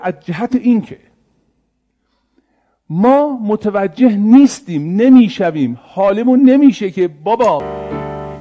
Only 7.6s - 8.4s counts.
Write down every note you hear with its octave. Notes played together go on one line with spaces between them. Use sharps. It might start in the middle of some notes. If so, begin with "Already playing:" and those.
Already playing: D2 D3 G3 A#4
D2 D3 G3 A4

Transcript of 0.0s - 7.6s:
از جهت این که ما متوجه نیستیم نمی‌شویم. حالمون نمیشه که بابا